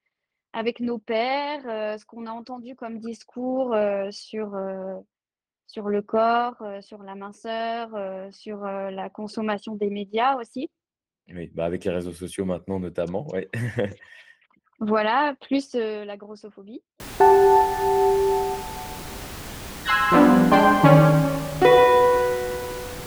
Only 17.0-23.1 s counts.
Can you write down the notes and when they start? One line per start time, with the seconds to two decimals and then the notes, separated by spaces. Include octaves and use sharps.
17.20 G4 F#5 A5
19.85 G#5 C6 E6 F#6 G#6 A#6
20.12 F3 G3 B3 D4
20.51 G#3 D4 G5 C6 G6
20.83 D#3 C#4 D5
21.62 F#4 B4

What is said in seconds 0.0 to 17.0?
avec nos pères, ce qu'on a entendu comme discours sur sur le corps, euh, sur la minceur, euh, sur euh, la consommation des médias aussi. Oui, bah avec les réseaux sociaux maintenant notamment, ouais. voilà, plus la grossophobie,